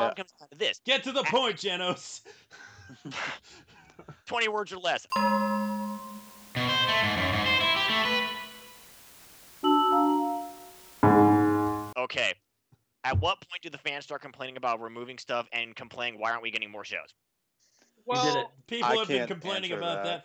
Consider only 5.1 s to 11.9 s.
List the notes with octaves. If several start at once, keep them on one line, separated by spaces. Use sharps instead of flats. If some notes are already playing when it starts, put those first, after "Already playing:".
G#3 C6
B2
C5
A3
G#2
F#2
G#2
C5
E4
G4
A3
B4
D4 F#4 A5 E6 F#7
F5 A#5
G#2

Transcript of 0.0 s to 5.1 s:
problem comes down to this: Get to the point, Janos. twenty words or less.